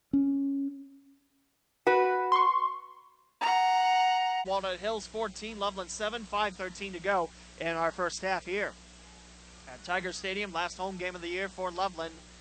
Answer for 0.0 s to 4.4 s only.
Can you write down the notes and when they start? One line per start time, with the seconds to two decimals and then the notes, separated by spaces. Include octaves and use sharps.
0.13 C#4
1.87 F#4 B4
2.32 C6 C#6
3.41 F#5 A#5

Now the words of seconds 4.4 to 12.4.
Walnut Hills 14, Loveland 7, 5.13 to go in our first half here. At Tiger Stadium, last home game of the year for Loveland